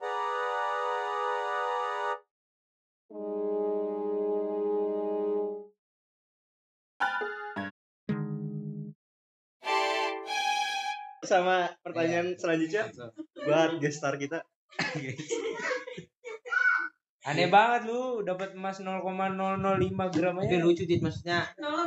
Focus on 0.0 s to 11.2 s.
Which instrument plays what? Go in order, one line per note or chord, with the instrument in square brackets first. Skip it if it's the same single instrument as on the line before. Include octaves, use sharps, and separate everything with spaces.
[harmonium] G#4 B4 D5 F#5 A#5
[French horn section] G3 G#3 D#4 G#4
[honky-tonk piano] G5 G#5 B5 F6 F#6 A6
G#4
G2 G#6
[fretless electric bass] D3 D#3 G#3
[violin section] E4 G4 A4 D5 A5 C6
G5 G#5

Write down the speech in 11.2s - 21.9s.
sama pertanyaan selanjutnya buat guest star kita. Aneh banget lu dapat emas 0,005 gram tapi aja. lucu dit maksudnya